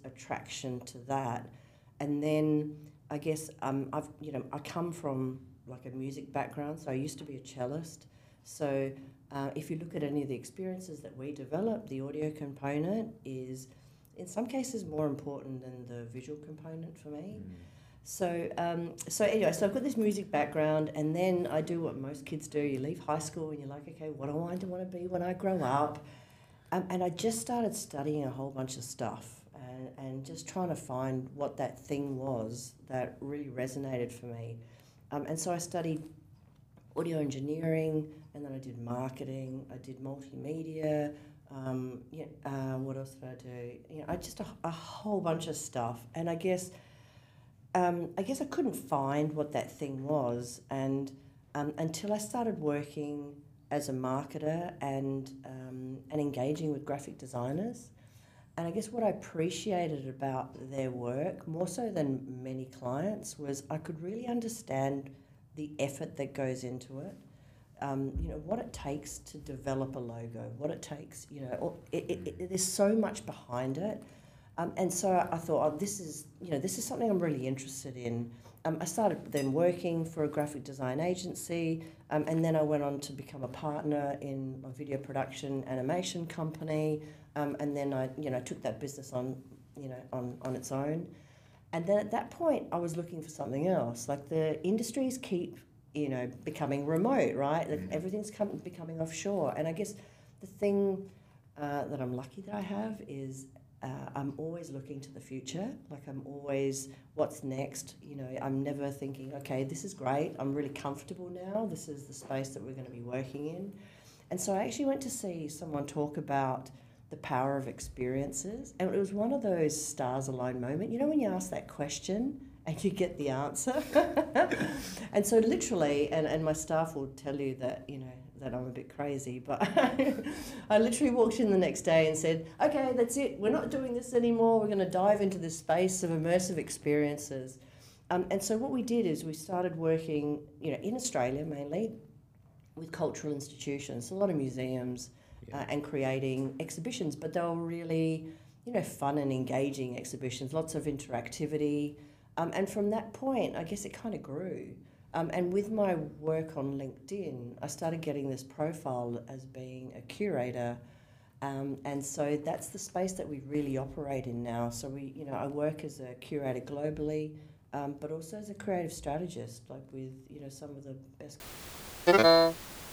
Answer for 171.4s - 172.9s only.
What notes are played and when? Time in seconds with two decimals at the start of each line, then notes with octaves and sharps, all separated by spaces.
172.07 F3
172.12 G3
172.18 A2
172.23 E3